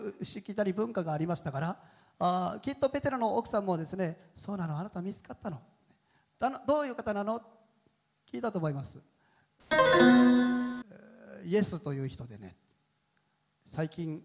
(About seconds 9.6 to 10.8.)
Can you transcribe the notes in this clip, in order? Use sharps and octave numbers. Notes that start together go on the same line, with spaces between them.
D#4
C5
B4
F4
B3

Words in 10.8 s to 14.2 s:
イエスという人でね最近